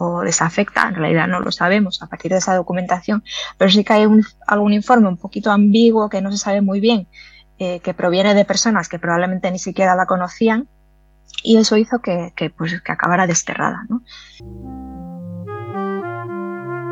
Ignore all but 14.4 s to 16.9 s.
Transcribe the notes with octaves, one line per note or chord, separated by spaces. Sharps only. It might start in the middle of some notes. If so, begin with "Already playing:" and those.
Already playing: C2 A#2
C4
F3
G#2
A#2 G#4
G3 G4
A#2 F4
G3 F4
C3